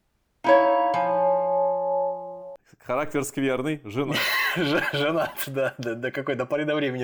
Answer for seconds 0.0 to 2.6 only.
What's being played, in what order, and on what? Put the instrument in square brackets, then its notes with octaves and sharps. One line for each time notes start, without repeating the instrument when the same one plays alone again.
[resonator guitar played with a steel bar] D#4 E4 C#5 [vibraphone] F5
[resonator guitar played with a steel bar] F3 [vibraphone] C#5 G#5 A5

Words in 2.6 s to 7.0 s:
Характер скверный, женат. Женат, да, да, до какой, до поры до времени